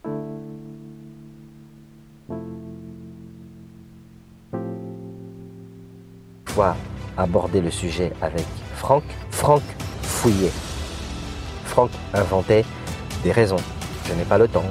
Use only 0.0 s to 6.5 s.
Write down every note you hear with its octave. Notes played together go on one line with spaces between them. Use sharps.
D3 A3 E4
F2 C3 F3 A3 E4
A2 F3 C4 G4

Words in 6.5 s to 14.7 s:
fois aborder le sujet avec Franck, Franck fouillait. Franck inventait des raisons. Je n'ai pas le temps,